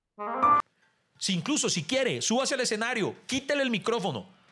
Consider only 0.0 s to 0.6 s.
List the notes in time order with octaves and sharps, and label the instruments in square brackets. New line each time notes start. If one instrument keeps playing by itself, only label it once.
[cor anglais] G#3
A#3
C4
[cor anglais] D4 [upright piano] D6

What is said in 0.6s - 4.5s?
Si incluso, si quiere, súbase al escenario, quítele el micrófono